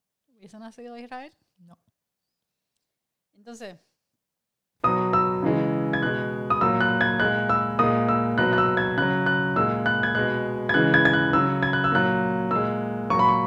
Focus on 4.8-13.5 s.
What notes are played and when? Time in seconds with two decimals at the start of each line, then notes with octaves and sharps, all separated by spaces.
4.84 B2 F#3 D#6
5.13 E6
5.43 C#3 E3 G#3
5.93 G#6
6.02 B2 G#3 F#6
6.50 D#6
6.61 A#2 F#3 E6
6.80 F#6
7.01 G#6
7.20 A#2 G#3 F#6
7.49 E6
7.79 A#2 G#3 D#6
8.09 E6
8.38 B2 F#3 F#6
8.53 F#6
8.58 E6
8.77 G#6
8.97 C#3 F#3 F#6
9.26 F#6
9.56 A#2 G#3 E6
9.86 F#6
10.03 G#6
10.15 B2 G#3 F#6
10.69 G#6
10.74 C#3 E3 G#3 F#6
10.94 G#6
11.05 G#6
11.13 F#6
11.33 C#3 F#3 E6
11.63 G#6
11.73 F#6
11.84 E6
11.92 A#2 F#3 F#6
12.51 A#2 G#3 E6
13.10 A#2 F#3 C#6
13.19 B5
13.29 C#6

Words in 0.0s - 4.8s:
¿hubiese nacido Israel? No. Entonces,